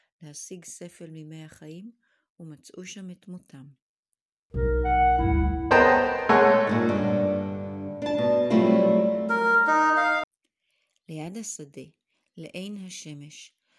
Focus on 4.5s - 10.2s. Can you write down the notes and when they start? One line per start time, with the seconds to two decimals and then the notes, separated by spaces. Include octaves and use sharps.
4.54 B1 A#4
4.85 F#5
5.18 D2 G2 E4
5.71 B3 C5 D#5 G5 A5 A#5
6.29 G#3 A3 A4 C#5 F#5 G#5
6.67 A#2 G#3 D#4
6.89 G2 D3 D4
8.02 D4 A5
8.18 B2
8.50 F#3 G3 A3 C4 E4 F4
9.30 A#4
9.67 D#4
9.97 F5